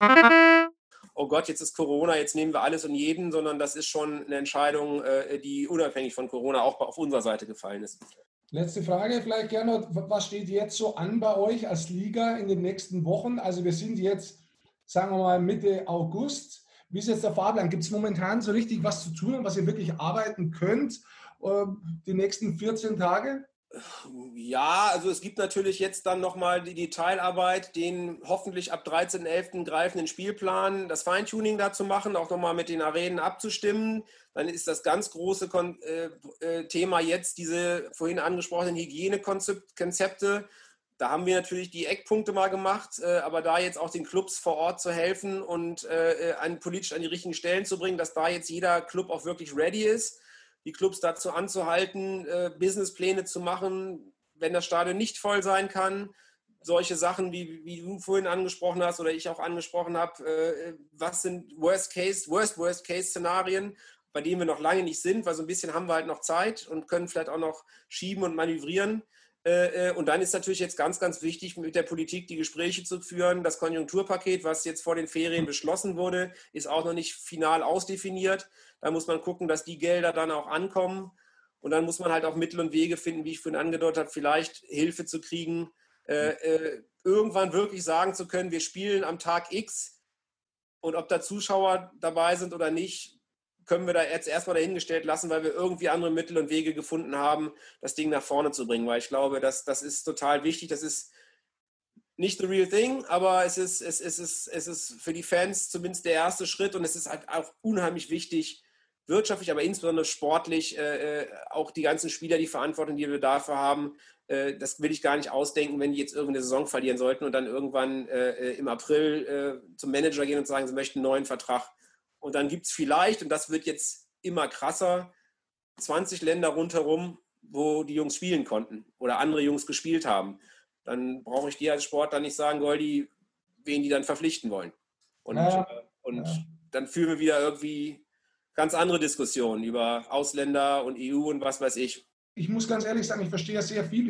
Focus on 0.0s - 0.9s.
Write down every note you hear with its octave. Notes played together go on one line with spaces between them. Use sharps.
G#3
C4
E4
A#3
E4